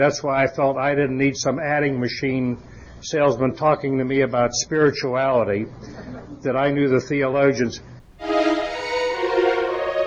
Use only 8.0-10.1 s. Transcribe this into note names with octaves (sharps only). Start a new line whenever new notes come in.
D#4 E4 G#4 D#5 F5
B4 A#5 C#7
F4 F#4 A#4 C5
C#5 D#5